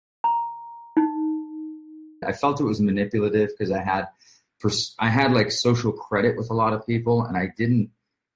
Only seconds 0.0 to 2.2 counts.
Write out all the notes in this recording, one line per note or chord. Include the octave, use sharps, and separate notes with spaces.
A#5
D#4